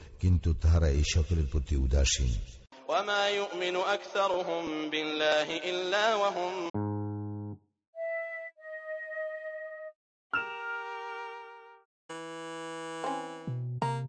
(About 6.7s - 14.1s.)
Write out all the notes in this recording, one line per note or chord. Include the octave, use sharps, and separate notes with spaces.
G#2
E5
D#5
G4 A#4 F6 E7
E3
C4 C#4
B2
C3 A#3 A#5